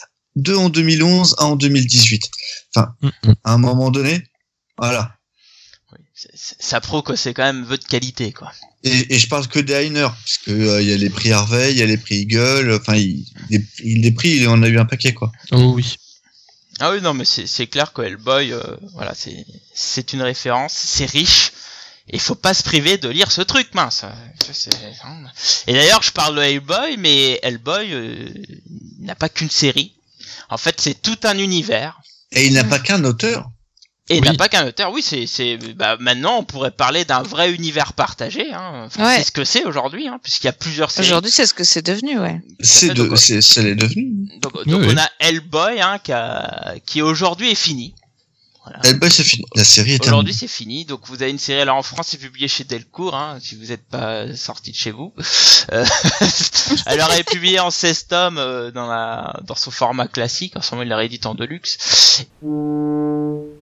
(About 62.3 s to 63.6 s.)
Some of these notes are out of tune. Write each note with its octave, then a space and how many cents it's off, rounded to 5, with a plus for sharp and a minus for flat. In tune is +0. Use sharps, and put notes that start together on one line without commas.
D3 +25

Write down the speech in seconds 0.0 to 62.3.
deux en 2011, un en 2018. Enfin, Mm, mm. à un moment donné, voilà. Oui, ça prouve que c'est quand même vœu de qualité, quoi. Et, et je parle que des Heiner, parce que euh, il y a les prix Harvey, il y a les prix Eagle, enfin, il, les, il- les prix, il en a eu un paquet, quoi. Oh oui. Ah oui, non, mais c'est clair que Hellboy, euh, voilà, c'est c'est une référence, c'est riche. Et faut pas se priver de lire ce truc, mince. Hein. Et d'ailleurs, je parle de Hellboy, mais Hellboy euh, n'a pas qu'une série. En fait, c'est tout un univers. Et il n'a pas qu'un auteur. Et il Oui. n'a pas qu'un auteur. Oui, c'est, c'est, bah, maintenant, on pourrait parler d'un vrai univers partagé. Hein. Enfin, Ouais. C'est ce que c'est aujourd'hui, hein, puisqu'il y a plusieurs séries. Aujourd'hui, c'est ce que c'est devenu, ouais. C'est de, donc, c'est, devenu. Donc, Oui, donc oui. on a Hellboy, hein, qui, a, qui aujourd'hui est fini. Voilà. C'est fini. La série est Aujourd'hui, c'est fini. Donc, vous avez une série. Alors, en France, c'est publié chez Delcourt, hein, si vous n'êtes pas sorti de chez vous. Euh, Alors, elle est publiée en 16 tomes euh, dans la dans son format classique. En ce moment, il la réédite en deluxe.